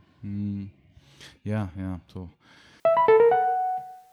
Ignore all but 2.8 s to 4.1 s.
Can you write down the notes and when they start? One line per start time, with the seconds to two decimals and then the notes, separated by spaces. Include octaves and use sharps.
2.85 E5
2.97 B5
3.08 A4
3.20 A#4
3.31 F#5